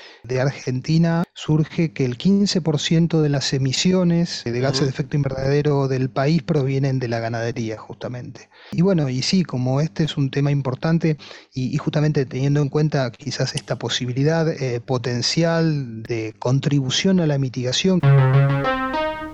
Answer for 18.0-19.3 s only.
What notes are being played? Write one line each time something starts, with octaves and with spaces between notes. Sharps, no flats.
C#3
C3
C#3
C#3
C4
D#4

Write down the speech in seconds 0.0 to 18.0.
de Argentina surge que el 15% de las emisiones de gases de efecto invernadero del país provienen de la ganadería, justamente. Y bueno, y sí, como este es un tema importante y, justamente teniendo en cuenta quizás esta posibilidad eh, potencial de contribución a la mitigación